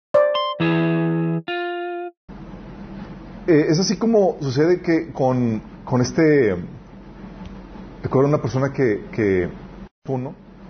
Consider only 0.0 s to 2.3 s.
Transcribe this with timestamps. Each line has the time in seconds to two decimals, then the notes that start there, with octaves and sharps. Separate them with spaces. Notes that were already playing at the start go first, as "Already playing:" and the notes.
0.14 C5 D5
0.35 C6
0.60 E3 E4 G#4
1.48 F4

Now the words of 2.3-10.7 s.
Eh, es así como sucede que con, con este... Recuerdo una persona que, uno,